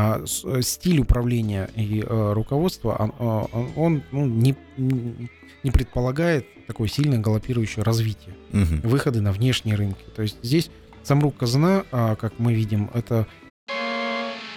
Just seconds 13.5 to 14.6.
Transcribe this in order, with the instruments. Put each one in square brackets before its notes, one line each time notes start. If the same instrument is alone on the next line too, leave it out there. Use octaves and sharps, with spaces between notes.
[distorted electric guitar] A3 G#4 [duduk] A#3 [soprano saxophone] C#5 [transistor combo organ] C6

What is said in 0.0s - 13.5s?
стиль управления и а, руководства, он, он ну, не, не предполагает такое сильное галопирующее развитие, угу. выходы на внешние рынки. То есть здесь Самрук Казана, как мы видим, это